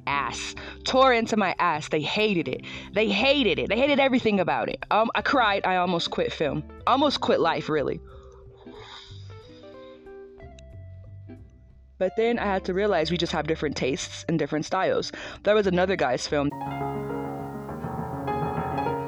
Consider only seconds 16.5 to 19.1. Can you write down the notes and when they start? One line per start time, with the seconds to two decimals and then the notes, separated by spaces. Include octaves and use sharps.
16.51 C#3 A#5
16.61 G#5
16.66 C#2 F5
16.80 C#2 G#4 G#5
16.95 G#3
17.09 C#3 A#4 A#5
17.24 C#2
17.39 C#2
17.54 G#3
17.68 D#2
17.83 F1
17.98 F1
18.13 C#3
18.27 D#2 G#4 G#5
18.42 F1
18.57 F1
18.72 C#3
18.78 G#5
18.86 C#3 A#4 A#5